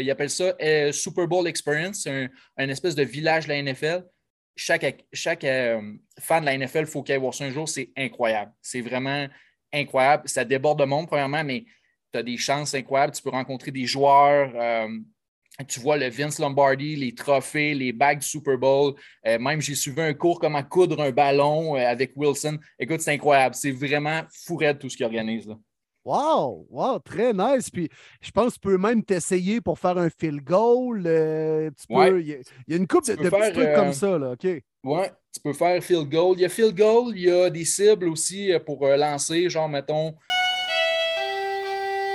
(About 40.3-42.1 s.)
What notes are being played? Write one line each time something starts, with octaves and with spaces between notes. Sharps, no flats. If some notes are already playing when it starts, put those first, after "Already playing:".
Already playing: F#5
E5
G4
G4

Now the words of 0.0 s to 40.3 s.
ils appellent ça euh, Super Bowl Experience, un, un, espèce de village de la NFL. Chaque, chaque euh, fan de la NFL, il faut qu'il aille voir ça un jour, c'est incroyable. C'est vraiment incroyable. Ça déborde de monde, premièrement, mais tu as des chances incroyables. Tu peux rencontrer des joueurs. Tu vois le Vince Lombardi, les trophées, les bagues du Super Bowl. Euh, même, j'ai suivi un cours comment coudre un ballon euh, avec Wilson. Écoute, c'est incroyable. C'est vraiment fourré tout ce qu'il organise. Là. Wow, wow, très nice. Puis je pense que tu peux même t'essayer pour faire un field goal. Euh, il, y a, une coupe de, petits trucs comme ça. Là. OK? Oui, tu peux faire field goal. Il y a field goal, il y a des cibles aussi pour lancer, genre, mettons,